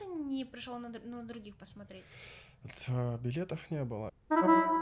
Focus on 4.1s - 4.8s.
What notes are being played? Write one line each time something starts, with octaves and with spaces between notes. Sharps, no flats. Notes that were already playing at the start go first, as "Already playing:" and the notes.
D#4
E4
F#3
E4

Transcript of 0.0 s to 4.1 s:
ты не пришел на, на других посмотреть? Это билетов не было.